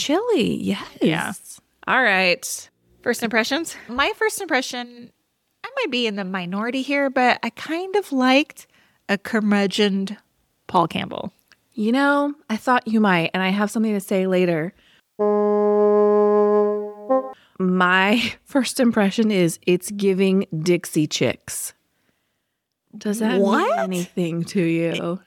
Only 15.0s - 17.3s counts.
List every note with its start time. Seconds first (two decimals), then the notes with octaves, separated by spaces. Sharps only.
15.20 G#3
17.10 C4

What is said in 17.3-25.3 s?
my first impression is it's giving Dixie Chicks. Does that what? mean anything to you?